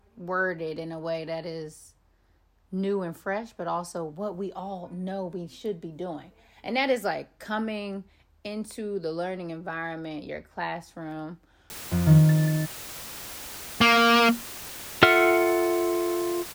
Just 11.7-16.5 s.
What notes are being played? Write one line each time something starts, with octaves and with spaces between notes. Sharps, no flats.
F2
D#3
A6
A6
A#3
F4 A4 E5 F#5 F6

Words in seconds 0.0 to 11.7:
word it in a way that is new and fresh, but also what we all know we should be doing. And that is like coming into the learning environment, your classroom,